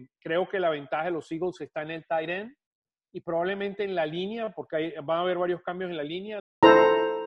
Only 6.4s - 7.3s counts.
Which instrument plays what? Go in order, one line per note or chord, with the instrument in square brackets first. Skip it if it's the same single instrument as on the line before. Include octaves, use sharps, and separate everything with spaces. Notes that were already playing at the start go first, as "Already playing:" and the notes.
[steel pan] E4 A4 C5 A#5